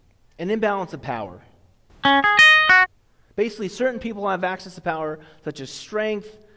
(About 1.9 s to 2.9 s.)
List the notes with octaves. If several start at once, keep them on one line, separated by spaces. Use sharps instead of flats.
C#4
G#4
D#5
F#4